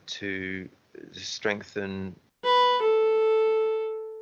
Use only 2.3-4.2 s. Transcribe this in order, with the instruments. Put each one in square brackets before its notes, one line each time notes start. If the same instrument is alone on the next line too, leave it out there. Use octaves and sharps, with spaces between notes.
[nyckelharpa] B4
A4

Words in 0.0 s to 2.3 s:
to strengthen